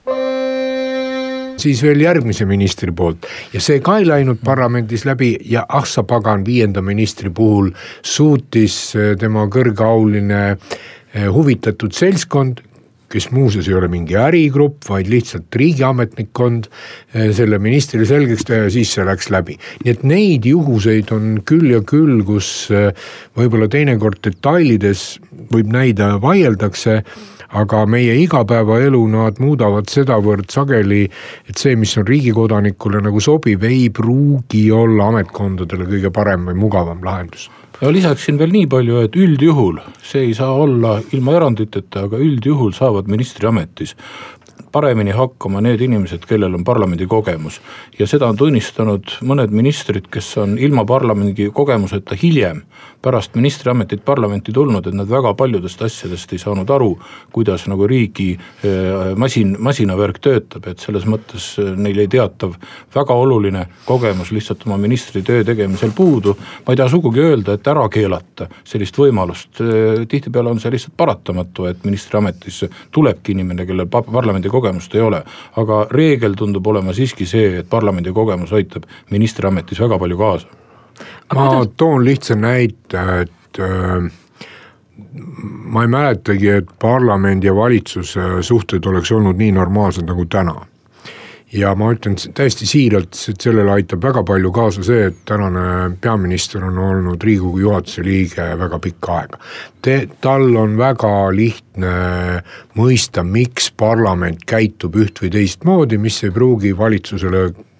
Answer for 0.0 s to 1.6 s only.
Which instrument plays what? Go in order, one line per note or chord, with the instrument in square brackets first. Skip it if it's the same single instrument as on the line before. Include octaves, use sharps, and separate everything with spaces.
[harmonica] C4 [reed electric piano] C5 D5